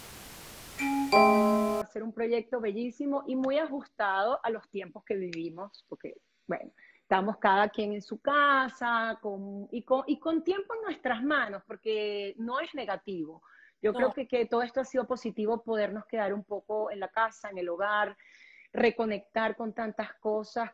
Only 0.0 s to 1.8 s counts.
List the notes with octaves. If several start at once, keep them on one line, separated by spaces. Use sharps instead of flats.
C#4 D7
G#3 A3 E5 G5